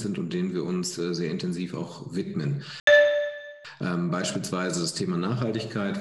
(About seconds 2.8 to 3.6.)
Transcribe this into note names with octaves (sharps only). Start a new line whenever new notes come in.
D5